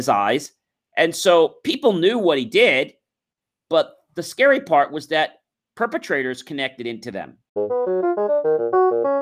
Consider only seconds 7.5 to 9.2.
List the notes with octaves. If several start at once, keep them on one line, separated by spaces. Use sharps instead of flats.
G#2
B3
F#3
F4
G#3
D4
D#3
A#2
F#4
A#2
C#4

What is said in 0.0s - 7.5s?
his eyes. And so people knew what he did. But the scary part was that perpetrators connected into them,